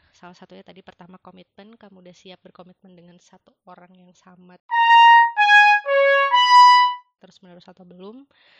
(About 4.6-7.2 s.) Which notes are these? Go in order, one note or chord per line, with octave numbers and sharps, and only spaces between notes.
A#5
G#5
C#5
B5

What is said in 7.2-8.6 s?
terus menerus atau belum.